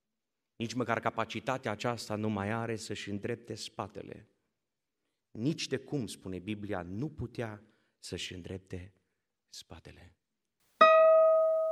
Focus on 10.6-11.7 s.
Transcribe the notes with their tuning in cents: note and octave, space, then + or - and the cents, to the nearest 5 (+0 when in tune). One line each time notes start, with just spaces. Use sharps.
E5 -45 D#6 +15